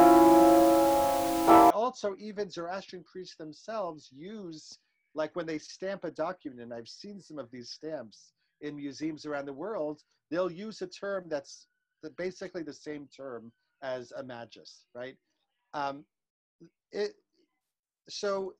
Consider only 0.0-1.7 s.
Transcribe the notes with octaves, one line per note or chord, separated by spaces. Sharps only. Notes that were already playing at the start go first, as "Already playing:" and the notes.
Already playing: F3 C#4 E4
G3 A#3 E4 A4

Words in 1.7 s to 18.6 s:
also even Zoroastrian priests themselves use, like when they stamp a document, and I've seen some of these stamps in museums around the world, they'll use a term that's basically the same term as a magus, right? Um, it, so